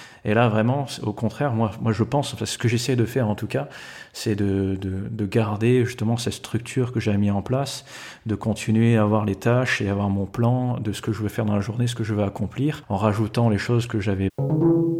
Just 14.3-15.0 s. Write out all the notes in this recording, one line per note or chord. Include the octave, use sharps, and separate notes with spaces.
C#3
D#3
E3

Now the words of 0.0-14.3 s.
Et là, vraiment, au contraire, moi, moi je pense, ce que j'essaie de faire en tout cas, c'est de, de, de, garder justement cette structure que j'ai mis en place, de continuer à avoir les tâches et avoir mon plan de ce que je veux faire dans la journée, ce que je veux accomplir, en rajoutant les choses que j'avais